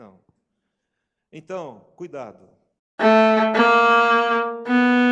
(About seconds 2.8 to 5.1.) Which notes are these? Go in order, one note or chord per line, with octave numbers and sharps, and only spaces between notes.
A3
A#3
B3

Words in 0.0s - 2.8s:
Não? Então, cuidado.